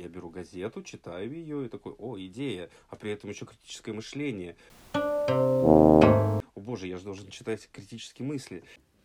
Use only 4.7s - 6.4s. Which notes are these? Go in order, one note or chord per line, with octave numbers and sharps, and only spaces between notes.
D4
C3
D#2
G#2 A3 A#3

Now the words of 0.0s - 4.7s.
Я беру газету, читаю ее и такой, о, идея, а при этом еще критическое мышление.